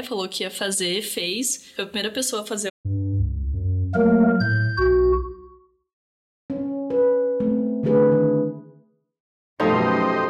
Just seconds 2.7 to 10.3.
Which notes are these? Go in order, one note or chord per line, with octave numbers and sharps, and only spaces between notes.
G2
C#2
F#2
F#3 A3 A#3 A#4
A2 G6
B1 F#4
C#4
B4
A3 C4
D3 E3 A3 D4 G#4 B4
D#3
F#2 B2 F3 A3 D#4 G4 C5 D#5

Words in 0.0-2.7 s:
falou que ia fazer, fez. Foi a primeira pessoa a fazer